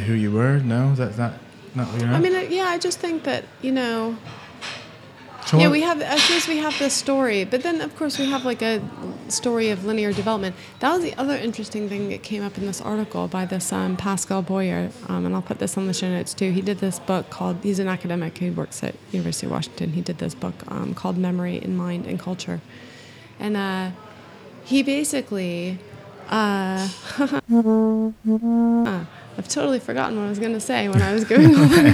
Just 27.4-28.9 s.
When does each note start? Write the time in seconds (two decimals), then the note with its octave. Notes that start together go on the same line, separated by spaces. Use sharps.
27.49 A#3
27.64 A3
28.25 A3
28.41 A#3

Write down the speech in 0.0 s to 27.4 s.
who you were. No, that's not not what you're. I mean, yeah, I just think that you know, So yeah, we have. I suppose we have this story, but then of course we have like a story of linear development. That was the other interesting thing that came up in this article by this um, Pascal Boyer, um, and I'll put this on the show notes too. He did this book called. He's an academic who works at University of Washington. He did this book um, called Memory in Mind and Culture, and uh, he basically. Uh,